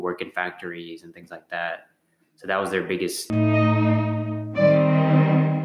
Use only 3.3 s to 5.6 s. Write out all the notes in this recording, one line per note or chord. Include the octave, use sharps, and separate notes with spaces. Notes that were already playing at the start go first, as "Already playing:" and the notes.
Already playing: A2 A3 D#4
D#5
D#3 G3 C4 D5